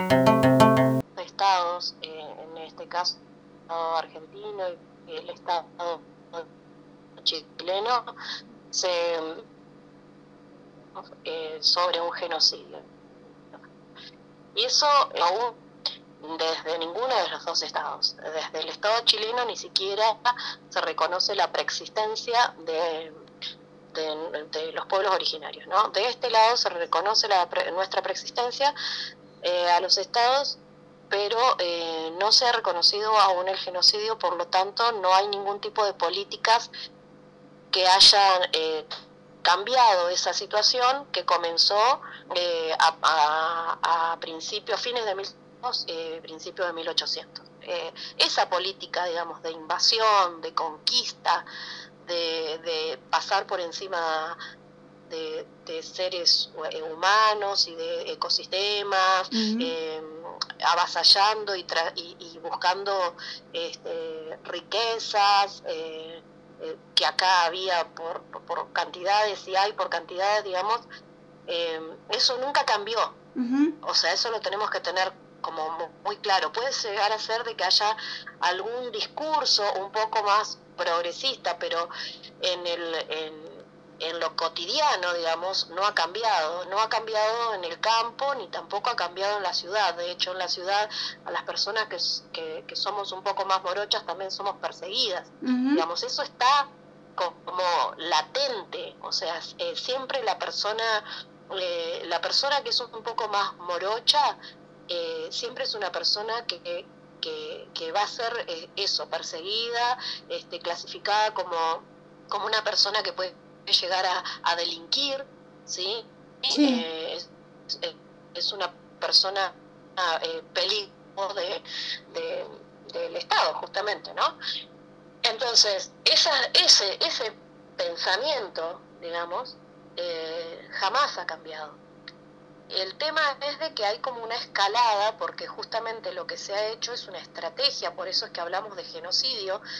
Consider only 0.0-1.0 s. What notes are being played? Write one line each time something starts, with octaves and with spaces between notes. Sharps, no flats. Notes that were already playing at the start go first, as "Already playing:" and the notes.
Already playing: F#3
C3
A3
C3
A3
C3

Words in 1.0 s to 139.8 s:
estados, eh, en este caso el Estado argentino y el Estado chileno, se eh, sobre un genocidio. Y eso aún desde ninguno de los dos estados, desde el Estado chileno ni siquiera se reconoce la preexistencia de de, los pueblos originarios. ¿no? De este lado se reconoce la, nuestra preexistencia eh, a los estados, pero eh, no se ha reconocido aún el genocidio, por lo tanto no hay ningún tipo de políticas que hayan eh, cambiado esa situación que comenzó a, a, principios, fines de mil, principios de 1800. esa política, digamos, de invasión, de conquista, de, pasar por encima de, seres eh, humanos y de ecosistemas, eh, avasallando y, y, buscando este, riquezas eh, que acá había por, por, cantidades y hay por cantidades, digamos, eso nunca cambió. O sea, eso lo tenemos que tener como muy claro. Puede llegar a ser de que haya algún discurso un poco más progresista, pero en, el, en, en, lo cotidiano, digamos, no ha cambiado. No ha cambiado en el campo ni tampoco ha cambiado en la ciudad. De hecho, en la ciudad a las personas que, que, somos un poco más morochas también somos perseguidas. Digamos, eso está como latente, o sea, eh, siempre la persona, eh, la persona que es un poco más morocha, eh, siempre es una persona que, que, va a ser eh, eso, perseguida, este, clasificada como, como una persona que puede llegar a, delinquir, ¿sí? sí. es, una persona peligro de, del Estado, justamente, ¿no? Entonces, esa, ese, ese pensamiento, digamos, eh, jamás ha cambiado. El tema es de que hay como una escalada, porque justamente lo que se ha hecho es una estrategia, por eso es que hablamos de genocidio